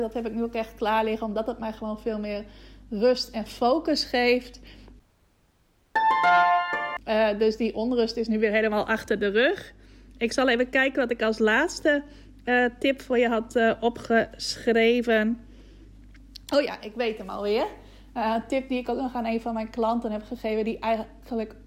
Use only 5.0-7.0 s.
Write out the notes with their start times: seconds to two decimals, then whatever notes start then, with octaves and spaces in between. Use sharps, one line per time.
5.95 A5
6.11 C6
6.23 F5
6.73 D5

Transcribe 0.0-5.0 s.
Dat heb ik nu ook echt klaar liggen, omdat het mij gewoon veel meer rust en focus geeft.